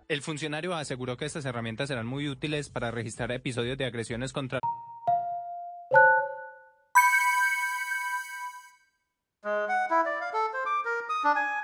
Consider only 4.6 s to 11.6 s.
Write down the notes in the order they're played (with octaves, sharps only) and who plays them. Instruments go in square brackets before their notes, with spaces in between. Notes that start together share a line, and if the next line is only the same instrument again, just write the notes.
[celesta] A#5
F5
C5 C#5 A5 F#6
[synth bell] B5 G6 C#7
[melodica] G#3
F#5
E4
D5
F5
A4
C5
D6
A#4
D#6
D4
G#5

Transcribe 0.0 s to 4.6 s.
El funcionario aseguró que estas herramientas serán muy útiles para registrar episodios de agresiones contra